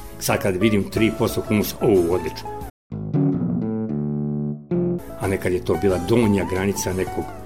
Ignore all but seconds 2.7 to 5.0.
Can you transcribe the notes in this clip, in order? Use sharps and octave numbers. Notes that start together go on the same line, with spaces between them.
G#1
D3 E3 F#3 C#4
F1 A#1 E2
A2
D2
C2 F3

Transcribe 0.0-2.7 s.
Sad kad vidim 3% humusa, ovo odlično.